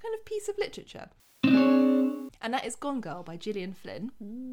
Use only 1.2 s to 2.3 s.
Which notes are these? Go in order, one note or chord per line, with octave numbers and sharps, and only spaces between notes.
C4 D4 D#4 G#4 C#5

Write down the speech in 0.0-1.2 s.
kind of piece of literature.